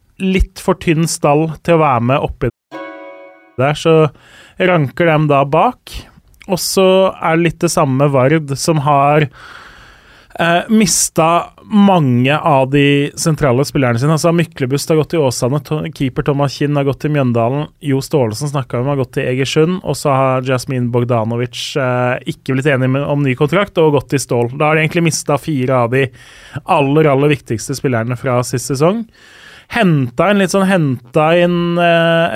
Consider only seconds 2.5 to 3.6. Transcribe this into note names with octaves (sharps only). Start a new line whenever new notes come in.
D#4 E4 F#4 B4 C#5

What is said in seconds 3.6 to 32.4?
der, så ranker dem da bak. Og så er det litt det samme med Vard, som har Eh, mista mange av de sentrale spillerne sine. Altså Myklebust har gått til Åsane, keeper Thomas Kinn har gått til Mjøndalen. Jo Staalesen snakka om har gått til Egersund, og så har Jasmin Bogdanovic eh, ikke blitt enig om ny kontrakt og gått til Stål. Da har de egentlig mista fire av de aller, aller viktigste spillerne fra sist sesong. Henta inn litt sånn Henta inn eh,